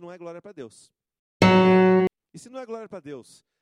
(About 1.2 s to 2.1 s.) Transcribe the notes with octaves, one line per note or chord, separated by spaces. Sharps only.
F#3